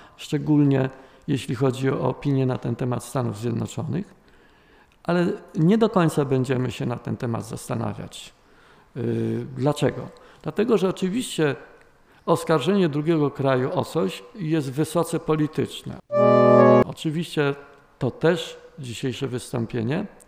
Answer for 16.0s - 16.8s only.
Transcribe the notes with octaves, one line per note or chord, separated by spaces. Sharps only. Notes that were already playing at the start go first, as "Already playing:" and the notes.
B2 G#3 D5
C#5